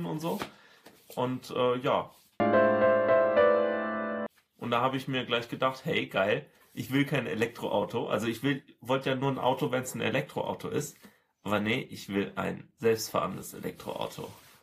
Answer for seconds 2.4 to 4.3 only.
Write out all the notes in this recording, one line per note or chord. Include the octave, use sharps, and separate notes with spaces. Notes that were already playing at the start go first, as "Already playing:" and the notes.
Already playing: A2 G#3 D4 F4 D5 F5
C5 E5
C5 E5
C5 E5
B4 D5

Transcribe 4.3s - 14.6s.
und da habe ich mir gleich gedacht, hey, geil, ich will kein Elektroauto. Also ich will, wollte ja nur ein Auto, wenn es ein Elektroauto ist. Aber nee, ich will ein selbstfahrendes Elektroauto.